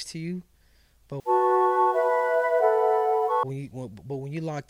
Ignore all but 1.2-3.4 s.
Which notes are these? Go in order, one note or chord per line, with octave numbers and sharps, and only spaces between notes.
F#4 B4 A5 C#6
B4 E5 B5
A4 F#5 B5
B4 A5 C#6